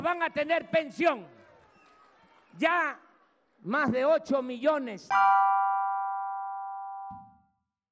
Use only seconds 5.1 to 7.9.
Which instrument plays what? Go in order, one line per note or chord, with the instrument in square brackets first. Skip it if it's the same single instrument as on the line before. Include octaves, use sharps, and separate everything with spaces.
[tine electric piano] G5 B5 D6 F6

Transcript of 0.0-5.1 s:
van a tener pensión. Ya más de 8 millones